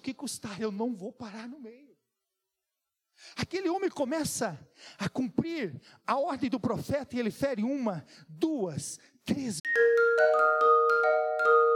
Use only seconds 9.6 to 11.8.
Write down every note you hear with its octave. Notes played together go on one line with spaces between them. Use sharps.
A#6
A#4 G#6
F6
D#5 F#5 F#6
D#6
F6
A#4 D#6
F6
D#5 F#5
F6
A#4 D#6